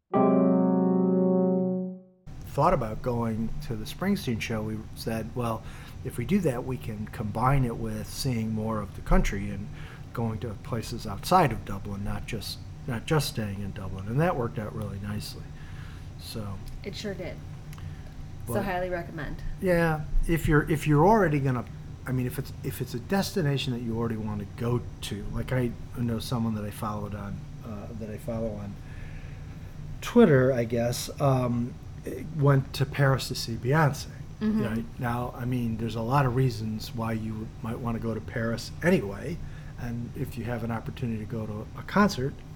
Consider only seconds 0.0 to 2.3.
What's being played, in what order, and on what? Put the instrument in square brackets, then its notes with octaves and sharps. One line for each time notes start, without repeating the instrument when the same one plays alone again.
[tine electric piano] C3 G#3 G4 [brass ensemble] F#3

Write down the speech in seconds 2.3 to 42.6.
thought about going to the Springsteen show, we said, well, if we do that, we can combine it with seeing more of the country and going to places outside of Dublin, not just not just staying in Dublin, and that worked out really nicely. So, It sure did. So highly recommend. yeah, if you're if you're already gonna, I mean, if it's if it's a destination that you already want to go to, like I know someone that I followed on uh, that I follow on Twitter, I guess, um, went to Paris to see Beyonce. Mhm. Right now, I mean, there's a lot of reasons why you might want to go to Paris anyway, and if you have an opportunity to go to a concert,